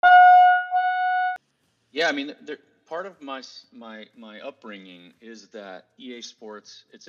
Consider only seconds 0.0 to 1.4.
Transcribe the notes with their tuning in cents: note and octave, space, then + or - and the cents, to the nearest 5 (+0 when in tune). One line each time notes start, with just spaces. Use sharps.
F#5 -35
F#5 -15